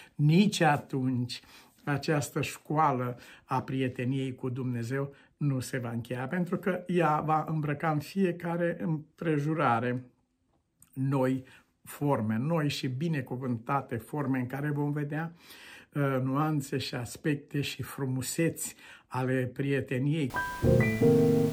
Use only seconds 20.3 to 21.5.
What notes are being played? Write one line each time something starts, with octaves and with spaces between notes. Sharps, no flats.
B5 G6
E1 A#2 D#3 F#3 C5
A2 B6 D7
A2 C3 D#3 A3 A#3